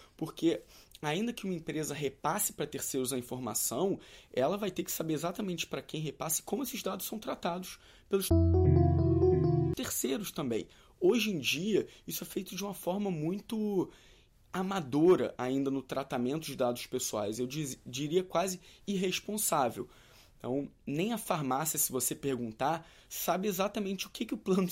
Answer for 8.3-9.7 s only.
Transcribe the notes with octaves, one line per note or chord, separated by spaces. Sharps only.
F2 E4
F#4
C3 D#3
F4
F2 E4
F#4
C3 D#3
F4